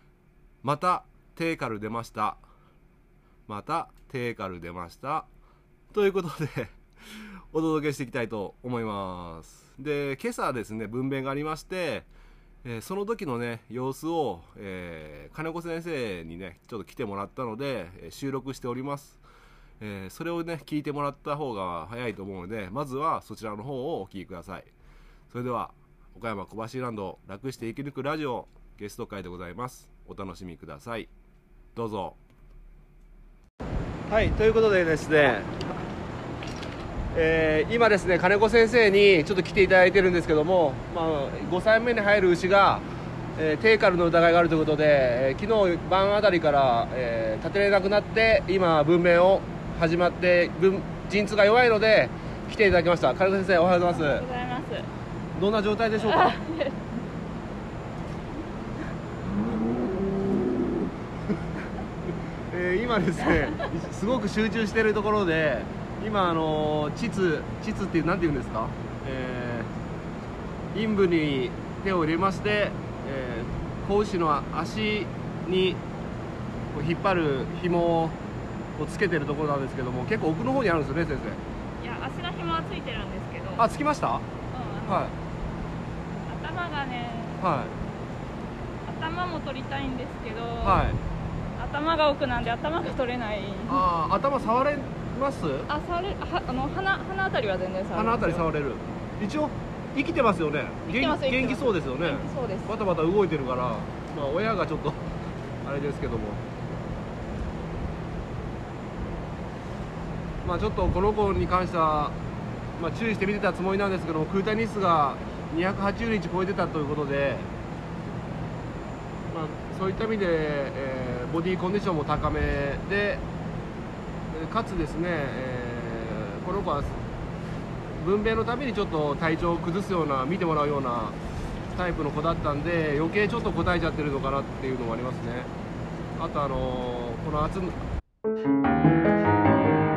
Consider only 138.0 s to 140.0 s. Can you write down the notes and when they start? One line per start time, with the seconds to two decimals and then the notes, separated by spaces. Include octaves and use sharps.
138.24 A3
138.45 C#3
138.64 D#2
138.84 E3
139.05 G#3
139.25 G#2
139.45 A1
139.65 D#3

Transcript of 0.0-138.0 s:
またテーカル出ました。またテーカル出ました。ということでお届けしていきたいと思います。で今朝ですね分娩がありましてえーその時のね様子を、えー金子先生にねちょっと来てもらったので、えー収録しております、えそれをね聞いてもらった方が早いと思うのでまずはそちらの方をお聞きください。それでは岡山小橋ランド楽して生き抜くラジオゲスト会でございます。お楽しみください。どうぞ。はいということでですね えー今ですね金子先生にちょっと来ていただいてるんですけども、まあ、5歳目に入る牛が、えーテーカルの疑いがあるということで、えー昨日晩あたりから、えー立てれなくなって今分娩を始まって分陣痛が弱いので来ていただきました。金子先生おはようございまございます。すどんな状態でしょうか？えー今ですねすごく集中しているところで今あの膣膣っていうなんて言うんですか、えー陰部に手を入れまして、えー子牛の足にこう引っ張る紐ををつけてるところなんですけども結構奥の方にあるんですよね先いや足の紐はついてるんですけど。生あつきました？はうん。あの頭がねい。は頭も取りたいんですけど、いはい。頭が奥なんで頭が取れない。ああ頭触れます？あ触れはあの鼻鼻あたりは全然触れ鼻あたり触れれる。一応生きてますよね。生きてます元元気そうですよね。そうです。バタバタ動いてるから。まあ親がちょっとあれですけども。まあちょっとこの子に関しては、まあ、注意して見てたつもりなんですけども空体日数が 280日超えてたということで、まあ、そういった意味で、えーボディコンディションも高めでえーかつですね、えーこの子は分娩のためにちょっと体調を崩すような見てもらうようなタイプの子だったんで余計ちょっと答えちゃってるのかなっていうのもありますね。あとあのーこの暑